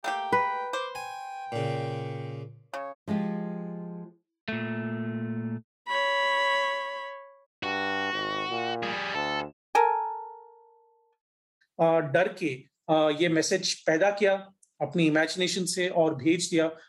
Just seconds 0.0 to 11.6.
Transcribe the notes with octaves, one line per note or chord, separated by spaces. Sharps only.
A3 A#3 G4 G5
B4
C5 D6
G5 G#5
A#2 C#3
C#3 C#5
F3 G#3 F4 G4
A#2 A3
C#5 B5
G2 F#4
G#1
A#2
G3 G#4
D2 A4
A4 A#4 G#5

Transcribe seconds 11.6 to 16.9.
डर के ये मैसेज पैदा किया अपनी इमेजिनेशन से और भेज दिया।